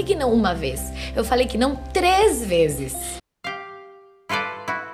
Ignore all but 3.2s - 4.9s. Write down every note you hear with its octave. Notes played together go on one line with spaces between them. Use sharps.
G4 F5
E4 F4 A4 B4 D5
E4 F#4